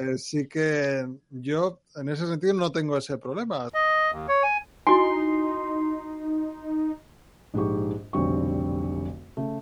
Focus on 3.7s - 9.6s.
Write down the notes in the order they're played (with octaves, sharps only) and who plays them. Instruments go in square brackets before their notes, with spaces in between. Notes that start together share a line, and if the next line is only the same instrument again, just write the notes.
[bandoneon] D#5
D#2
C#5
G#5
[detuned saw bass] D#4 [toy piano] E4 F#4 G#5 [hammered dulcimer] C6
[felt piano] A#1 G#2 G#3 G4 C#6
F1 B1 D3 G3 C4 C#6
C#3 A3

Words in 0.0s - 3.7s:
sí que yo en ese sentido no tengo ese problema.